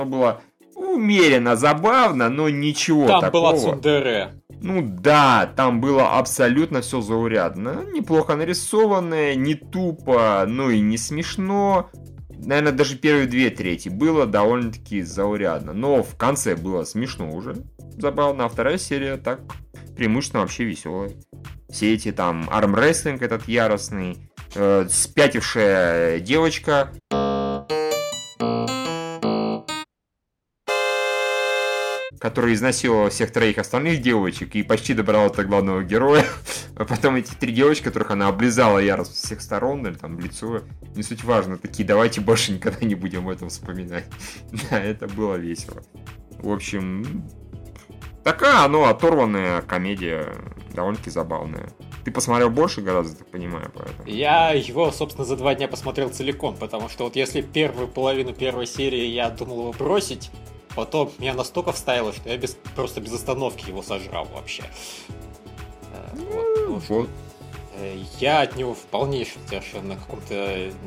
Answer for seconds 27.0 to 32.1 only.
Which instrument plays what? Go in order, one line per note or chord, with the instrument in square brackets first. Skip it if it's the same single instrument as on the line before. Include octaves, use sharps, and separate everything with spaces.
[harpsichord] C#2
D#3
D5
B5
A#1
C4
E3
A1
D#4
[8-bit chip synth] G#4 D5 F5 [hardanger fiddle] C5